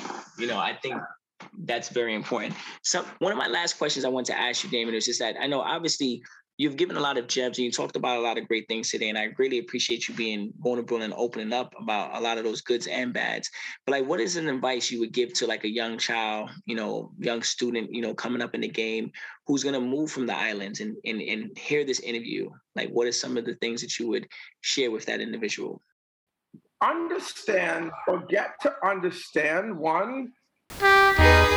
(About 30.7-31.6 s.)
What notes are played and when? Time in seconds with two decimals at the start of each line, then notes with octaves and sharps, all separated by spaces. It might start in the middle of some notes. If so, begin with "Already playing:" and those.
30.83 G4
31.19 E2 D#4 G#4 B4